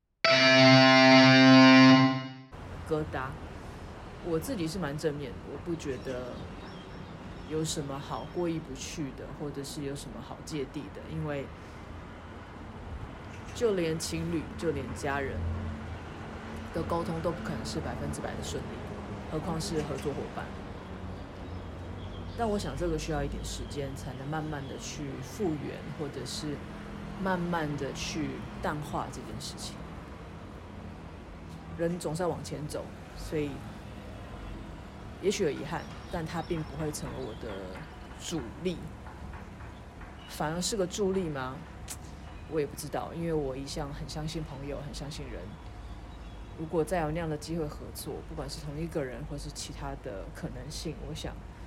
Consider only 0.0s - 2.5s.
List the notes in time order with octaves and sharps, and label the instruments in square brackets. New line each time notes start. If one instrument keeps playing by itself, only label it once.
[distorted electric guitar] C3 E5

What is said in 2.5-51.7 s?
疙瘩。我自己是蛮正面的，我不觉得有什么好过意不去的，或者是有什么好芥蒂的，因为就连情侣，就连家人的沟通都不可能是百分之百的顺利，何况是合作伙伴。但我想，这个需要一点时间，才能慢慢的去复原，或者是慢慢的去淡化这件事情。人总是要往前走，所以也许有遗憾，但它并不会成为我的阻力，反而是个助力吗？我也不知道，因为我一向很相信朋友，很相信人。如果再有那样的机会合作，不管是同一个人，或是其他的可能性，我想。